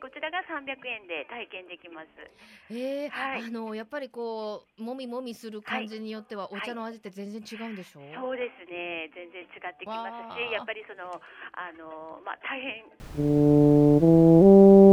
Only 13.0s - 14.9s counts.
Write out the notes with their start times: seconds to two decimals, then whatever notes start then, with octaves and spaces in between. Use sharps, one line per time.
13.17 D3
14.01 E3
14.42 G3